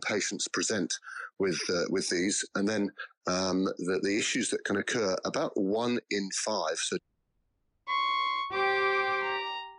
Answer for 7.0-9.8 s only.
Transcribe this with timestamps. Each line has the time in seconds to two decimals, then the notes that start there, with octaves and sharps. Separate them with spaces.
7.88 C6 C#6
8.54 G4 C5 D6
9.23 A#5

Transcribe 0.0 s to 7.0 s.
patients present with uh, with these, and then um, the, the issues that can occur, about one in five, so